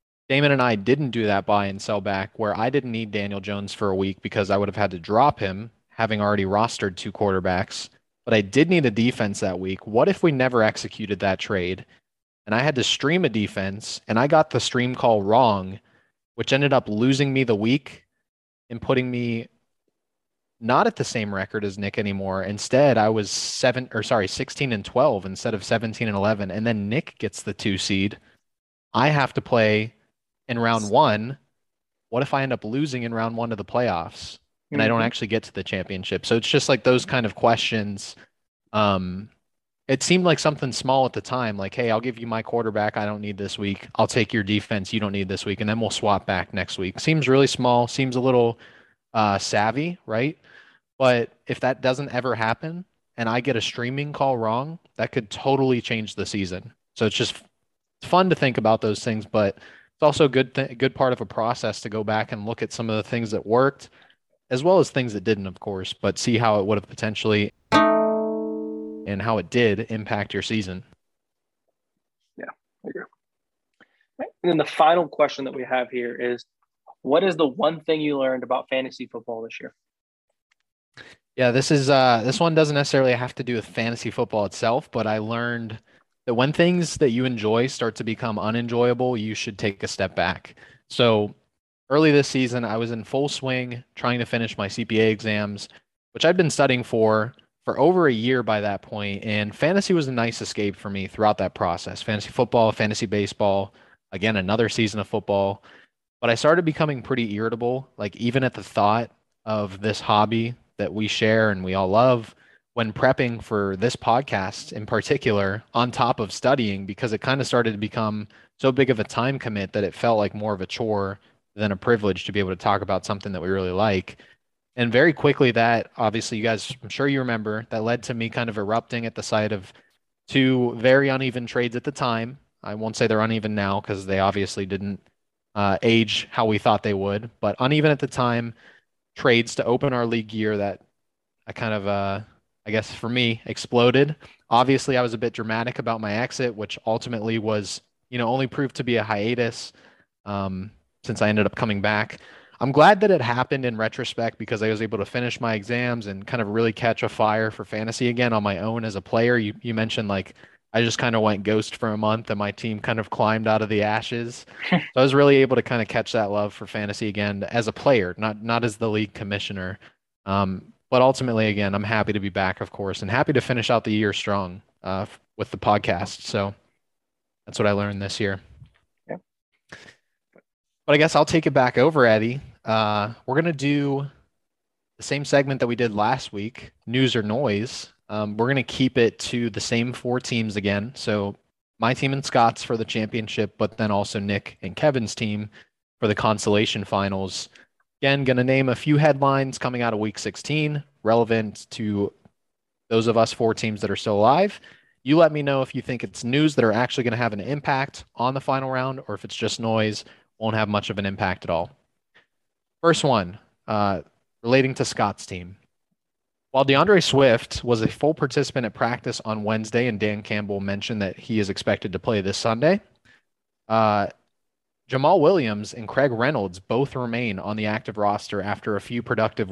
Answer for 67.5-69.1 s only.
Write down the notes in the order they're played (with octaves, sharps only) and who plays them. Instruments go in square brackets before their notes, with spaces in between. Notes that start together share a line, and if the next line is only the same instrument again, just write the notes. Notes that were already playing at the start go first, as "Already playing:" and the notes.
[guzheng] A3 D#4